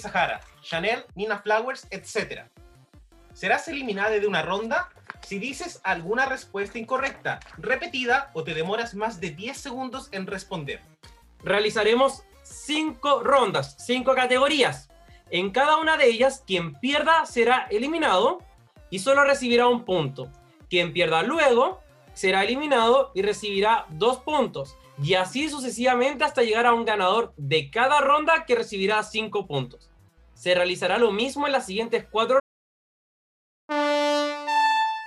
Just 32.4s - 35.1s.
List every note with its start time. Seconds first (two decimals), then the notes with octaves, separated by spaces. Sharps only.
33.70 D4
34.48 A5